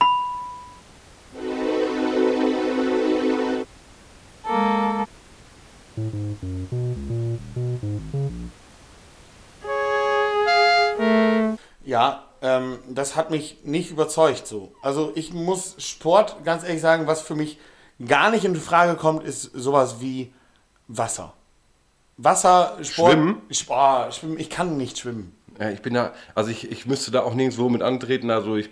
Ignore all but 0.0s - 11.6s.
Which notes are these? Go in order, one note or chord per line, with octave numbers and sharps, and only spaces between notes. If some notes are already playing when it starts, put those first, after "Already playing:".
B5
C4 D#4 F#4 A4 B4
G#3 A#3 A4
A2
G#2
F#2
B2
C#2
A#2
D#1
B2
G#2
G#1
C#3
A#1
G#4 C#5
F5
A3 A#4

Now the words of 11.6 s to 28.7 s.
Ja, ähm, das hat mich nicht überzeugt so. Also ich muss Sport, ganz ehrlich sagen, was für mich gar nicht in Frage kommt, ist sowas wie Wasser. Wasser, Sport. Schwimmen? Sport, schwimmen. Ich kann nicht schwimmen. Ja, ich bin da, also ich, ich müsste da auch nirgendwo mit antreten, also ich